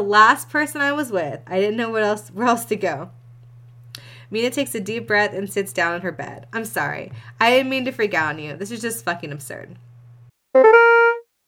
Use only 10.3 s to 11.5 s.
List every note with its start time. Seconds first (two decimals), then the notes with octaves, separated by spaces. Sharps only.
10.55 C4
10.64 A4
10.73 A#4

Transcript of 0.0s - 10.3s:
last person I was with. I didn't know what else where else to go. Mina takes a deep breath and sits down on her bed. I'm sorry. I didn't mean to freak out on you. This is just fucking absurd.